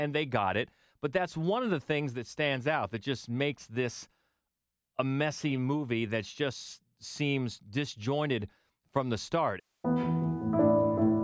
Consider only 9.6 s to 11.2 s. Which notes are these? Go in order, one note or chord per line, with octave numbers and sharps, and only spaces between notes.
E3 B3
E3
E3
A2
E4
A2 D4
A2
A2 E4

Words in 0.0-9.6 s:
And they got it. But that's one of the things that stands out that just makes this a messy movie that just seems disjointed from the start.